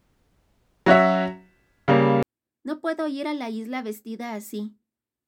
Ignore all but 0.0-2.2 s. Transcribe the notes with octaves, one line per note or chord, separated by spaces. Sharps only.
F#3 C#4 F#4 C#5 E5
C#3 G3 A#3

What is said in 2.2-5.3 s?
No puedo ir a la isla vestida así.